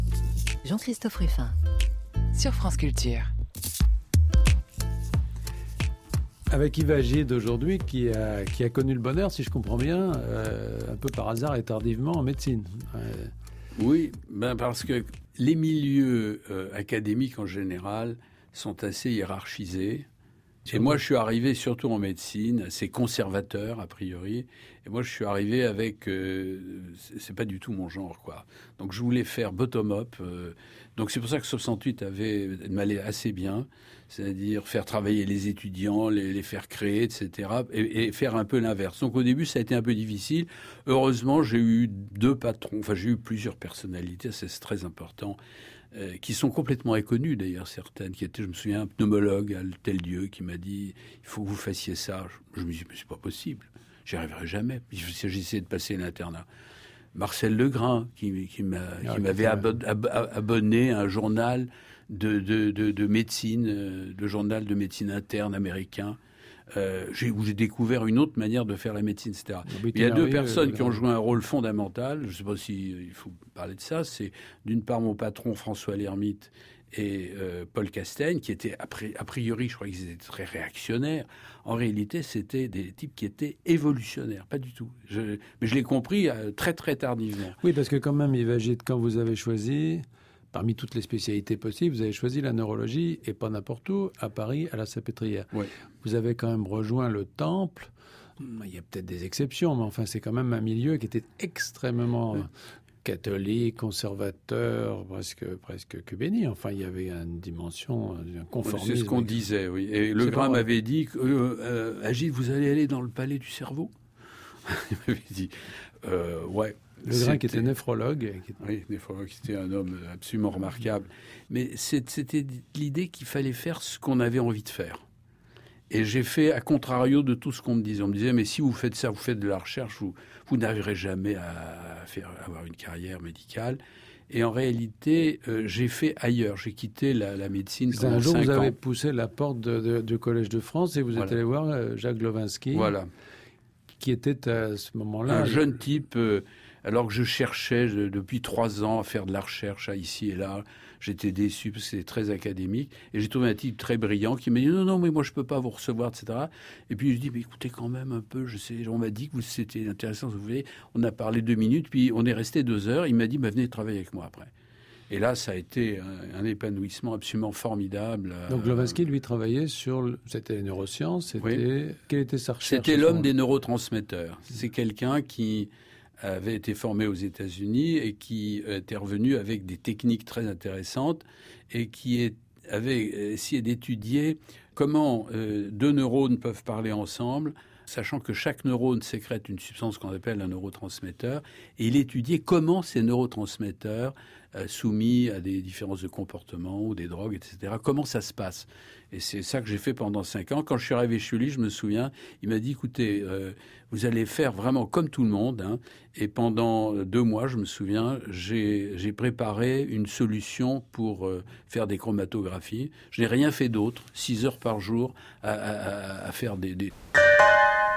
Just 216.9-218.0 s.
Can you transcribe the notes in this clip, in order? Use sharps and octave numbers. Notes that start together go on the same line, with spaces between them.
D5 F#6 G6 A6 A#6
D#5 G#5 C6 F#6 A6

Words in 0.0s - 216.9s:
Jean-Christophe Ruffin. Sur France Culture. Avec Yves Agide d'aujourd'hui, qui a, qui a connu le bonheur, si je comprends bien, euh, un peu par hasard et tardivement en médecine. Oui, ben parce que les milieux euh, académiques en général sont assez hiérarchisés. Et moi, je suis arrivé surtout en médecine, assez conservateur a priori. Et moi, je suis arrivé avec, euh, c'est pas du tout mon genre, quoi. Donc, je voulais faire bottom up. Euh, donc, c'est pour ça que 68 avait m'allait assez bien, c'est-à-dire faire travailler les étudiants, les, les faire créer, etc. Et, et faire un peu l'inverse. Donc, au début, ça a été un peu difficile. Heureusement, j'ai eu deux patrons. Enfin, j'ai eu plusieurs personnalités. C'est très important. Euh, qui sont complètement inconnues d'ailleurs certaines, qui étaient, je me souviens, un pneumologue à tel Dieu qui m'a dit il faut que vous fassiez ça. Je, me dis mais c'est pas possible, j'y arriverai jamais. J'essayais de passer l'internat. Marcel Legrain qui, qui ah, m'avait abonné à un journal de, de, de, de médecine, euh, le journal de médecine interne américain euh, où j'ai découvert une autre manière de faire la médecine, etc. Il y a deux personnes qui ont joué un rôle fondamental. Je ne sais pas si il faut parler de ça. C'est d'une part mon patron François Lermite et euh, Paul Castaigne, qui étaient a priori, je crois qu'ils étaient très réactionnaires. En réalité, c'était des types qui étaient évolutionnaires, pas du tout. Je, mais je l'ai compris euh, très très tardivement. Oui, parce que quand même, Yves quand vous avez choisi, parmi toutes les spécialités possibles, vous avez choisi la neurologie et pas n'importe où, à Paris, à la Sapétrière. Vous avez quand même rejoint le temple. Il y a peut-être des exceptions, mais enfin, c'est quand même un milieu qui était extrêmement catholique, conservateur, presque presque cubéni. Enfin, il y avait une dimension, un conformisme. C'est ce qu'on disait, oui. Et le Gramme m'avait dit, euh, euh, Agile, vous allez aller dans le palais du cerveau? il m'avait dit, euh, ouais. Le Grain qui était néphrologue. Oui, néphrologue, c'était un homme absolument remarquable. Mais c'était l'idée qu'il fallait faire ce qu'on avait envie de faire. Et j'ai fait à contrario de tout ce qu'on me disait. On me disait, mais si vous faites ça, vous faites de la recherche, vous, vous n'arriverez jamais à faire, avoir une carrière médicale. Et en réalité, euh, j'ai fait ailleurs. J'ai quitté la, la médecine pendant un jour, vous avez poussé la porte du Collège de France et vous êtes allé voir euh, Jacques Lovinsky. Voilà qui était à ce moment-là un jeune type. Euh, alors que je cherchais depuis trois ans à faire de la recherche à ici et là, j'étais déçu parce que c'était très académique. Et j'ai trouvé un type très brillant qui m'a dit non non mais moi je peux pas vous recevoir etc. Et puis je dis mais écoutez quand même un peu, je sais, on m'a dit que c'était intéressant. Vous voyez, on a parlé deux minutes puis on est resté deux heures. Il m'a dit bah, venez travailler avec moi après. Et là, ça a été un, épanouissement absolument formidable. Donc Glowacki, lui, travaillait sur... C'était les neurosciences, c'était... Quelle était sa recherche C'était l'homme des neurotransmetteurs. C'est quelqu'un qui avait été formé aux États-Unis et qui était revenu avec des techniques très intéressantes et qui avait essayé d'étudier comment euh, deux neurones peuvent parler ensemble sachant que chaque neurone sécrète une substance qu'on appelle un neurotransmetteur, et il étudiait comment ces neurotransmetteurs, euh, soumis à des différences de comportement ou des drogues, etc., comment ça se passe? Et c'est ça que j'ai fait pendant cinq ans. Quand je suis arrivé chez lui, je me souviens, il m'a dit, écoutez, euh, vous allez faire vraiment comme tout le monde, hein, et pendant deux mois, je me souviens, j'ai préparé une solution pour euh, faire des chromatographies. Je n'ai rien fait d'autre, six heures par jour, à, à, à faire des, des,